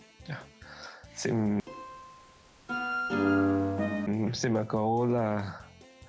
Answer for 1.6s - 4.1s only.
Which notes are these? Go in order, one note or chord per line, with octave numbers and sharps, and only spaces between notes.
C5
B3 F6
G2 G3 A#3 D4 G#4
G#2 D#5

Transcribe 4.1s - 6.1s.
se me acabó la,